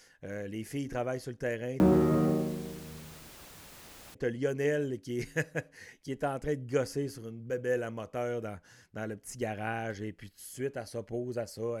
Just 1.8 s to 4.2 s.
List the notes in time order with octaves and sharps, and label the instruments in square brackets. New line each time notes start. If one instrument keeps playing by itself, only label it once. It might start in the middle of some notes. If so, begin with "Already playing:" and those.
Already playing: [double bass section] D#2 D#3 F#3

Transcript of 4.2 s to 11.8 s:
Tu as Lionel qui est, qui est en train de gosser sur une bébelle à moteur dans, dans le petit garage. Et puis tout de suite, elle s'oppose à ça.